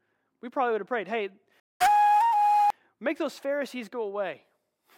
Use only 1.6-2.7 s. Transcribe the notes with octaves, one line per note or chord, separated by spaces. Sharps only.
F#5
G#5
A#5
G#5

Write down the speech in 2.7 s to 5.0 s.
make those Pharisees go away,